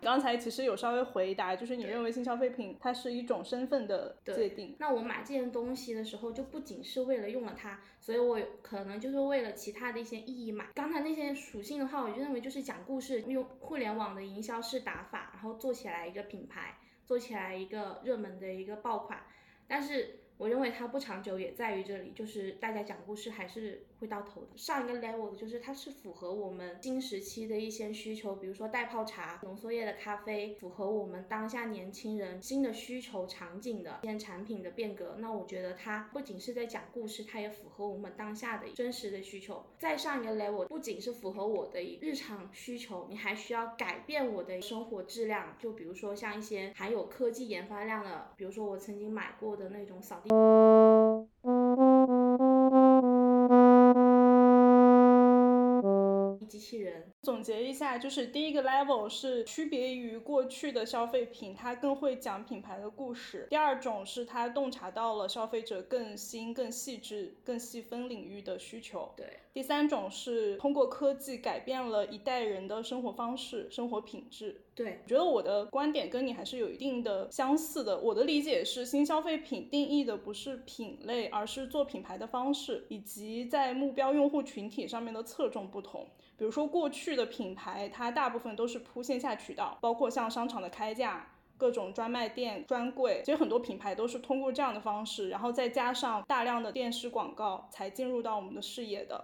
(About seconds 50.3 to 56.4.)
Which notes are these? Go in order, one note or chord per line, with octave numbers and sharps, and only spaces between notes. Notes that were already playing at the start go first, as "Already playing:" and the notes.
Already playing: A3
B3
C4
B3
C4
C4
B3
B3
B3
G3